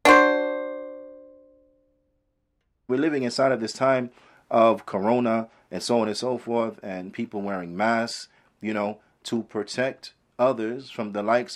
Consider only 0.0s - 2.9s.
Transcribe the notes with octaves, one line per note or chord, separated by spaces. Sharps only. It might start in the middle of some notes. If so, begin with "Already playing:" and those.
D4 F#4 C5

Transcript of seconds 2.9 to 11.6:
we're living inside of this time of Corona and so on and so forth, and people wearing masks, you know, to protect others from the likes